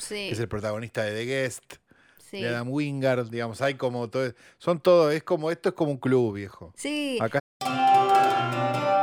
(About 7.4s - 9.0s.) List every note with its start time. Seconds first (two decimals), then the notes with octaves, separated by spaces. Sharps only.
7.61 G4
7.65 C4 F4
7.87 G3
7.94 G4
8.09 B2
8.15 E4
8.24 F4
8.30 B2
8.52 C4 D4
8.74 G3 D4